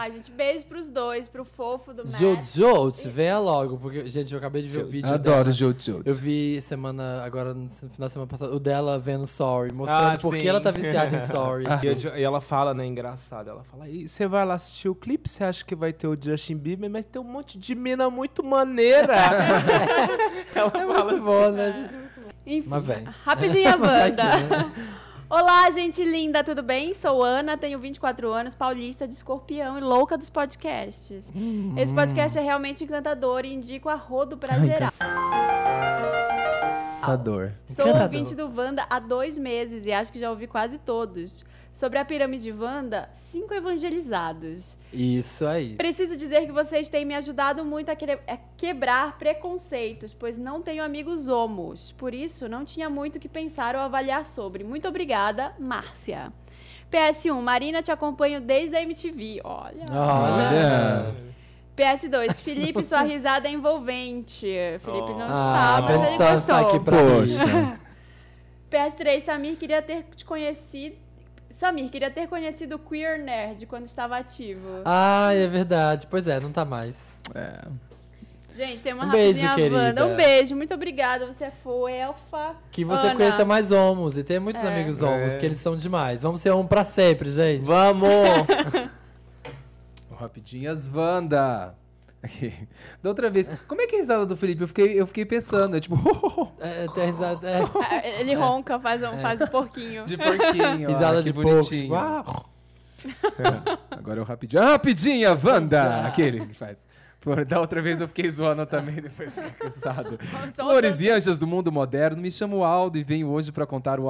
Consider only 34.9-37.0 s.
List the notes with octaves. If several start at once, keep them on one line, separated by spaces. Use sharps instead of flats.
F2 G6
C6
A#3 G#5
G5
C3 G5
F5
A#3
D#5
F5
A#3 G5
F5
D#5
F5
D#3 G5